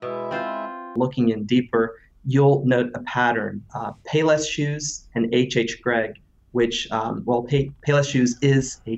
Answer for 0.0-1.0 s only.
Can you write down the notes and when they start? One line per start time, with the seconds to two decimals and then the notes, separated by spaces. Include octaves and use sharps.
0.02 B2 G#3 E4 E5
0.31 C4 F4 C5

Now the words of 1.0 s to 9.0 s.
looking in deeper, you'll note a pattern. Uh, Payless Shoes and H.H. Gregg, which, um, well, Pay- Payless Shoes is a